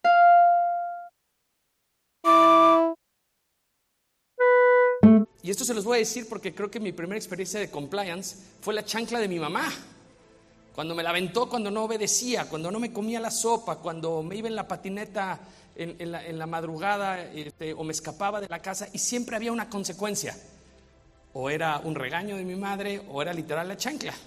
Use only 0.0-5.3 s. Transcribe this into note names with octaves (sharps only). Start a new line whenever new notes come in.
F5
E4 D6
B4
A3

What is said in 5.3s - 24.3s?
y esto se los voy a decir porque creo que mi primera experiencia de compliance fue la chancla de mi mamá. Cuando me la aventó, cuando no obedecía, cuando no me comía la sopa, cuando me iba en la patineta en, la, madrugada este, o me escapaba de la casa y siempre había una consecuencia o era un regaño de mi madre o era literal la chancla.